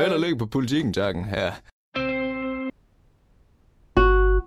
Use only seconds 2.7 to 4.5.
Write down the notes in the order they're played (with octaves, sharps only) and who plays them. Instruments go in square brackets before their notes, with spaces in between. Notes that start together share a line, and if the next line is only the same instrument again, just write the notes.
[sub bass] G1 [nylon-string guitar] F#4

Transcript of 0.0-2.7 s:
held og lykke på politikken, takken. Ja.